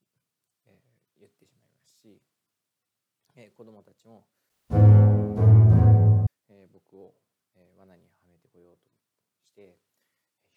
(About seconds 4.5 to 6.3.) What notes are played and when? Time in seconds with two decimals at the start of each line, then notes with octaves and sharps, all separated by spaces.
4.71 E2 G#2
5.36 F#2 A2
5.69 E2 G#2